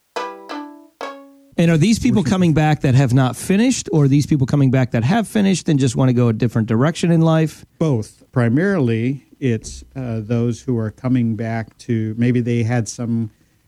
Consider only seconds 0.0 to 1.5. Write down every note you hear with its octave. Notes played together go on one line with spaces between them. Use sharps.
G3 E4 B4
D4 E4
C#4 C#5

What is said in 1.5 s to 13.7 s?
And are these people coming back that have not finished, or are these people coming back that have finished and just want to go a different direction in life? Both. Primarily, it's uh, those who are coming back to maybe they had some